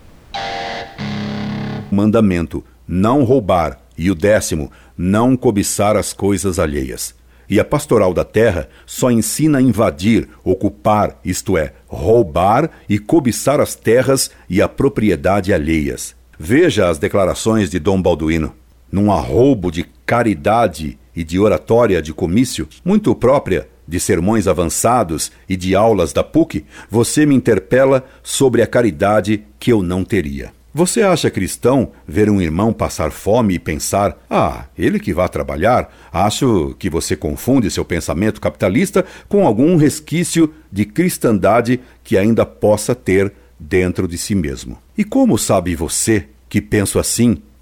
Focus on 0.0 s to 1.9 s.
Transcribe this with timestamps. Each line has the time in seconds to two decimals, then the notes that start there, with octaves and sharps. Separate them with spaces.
0.35 A#4 C#5 D5 E5 F5 G5
1.00 G#2 C#3 G#3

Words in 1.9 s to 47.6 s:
mandamento, não roubar, e o décimo, não cobiçar as coisas alheias. E a pastoral da terra só ensina a invadir, ocupar, isto é, roubar e cobiçar as terras e a propriedade alheias. Veja as declarações de Dom Balduino. Num arroubo de caridade e de oratória de comício, muito própria de sermões avançados e de aulas da PUC, você me interpela sobre a caridade que eu não teria. Você acha cristão ver um irmão passar fome e pensar: ah, ele que vai trabalhar? Acho que você confunde seu pensamento capitalista com algum resquício de cristandade que ainda possa ter dentro de si mesmo. E como sabe você que penso assim,